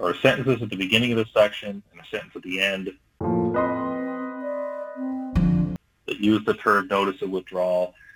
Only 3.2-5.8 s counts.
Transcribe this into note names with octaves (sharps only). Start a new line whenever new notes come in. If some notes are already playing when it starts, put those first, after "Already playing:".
A2 F3 A#3
C4 B4 D#5 C6
D5
C4
D3 F3